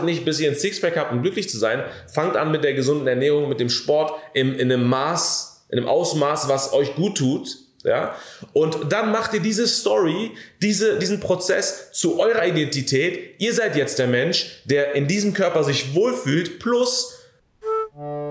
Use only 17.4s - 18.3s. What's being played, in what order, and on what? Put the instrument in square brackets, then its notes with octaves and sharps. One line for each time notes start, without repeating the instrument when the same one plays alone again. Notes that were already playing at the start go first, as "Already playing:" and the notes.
[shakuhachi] A4
[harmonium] D3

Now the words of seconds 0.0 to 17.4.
nicht, bis ihr ein Sixpack habt, um glücklich zu sein. Fangt an mit der gesunden Ernährung, mit dem Sport im, in einem Maß, in einem Ausmaß, was euch gut tut. Ja? Und dann macht ihr diese Story, diese, diesen Prozess zu eurer Identität. Ihr seid jetzt der Mensch, der in diesem Körper sich wohlfühlt, plus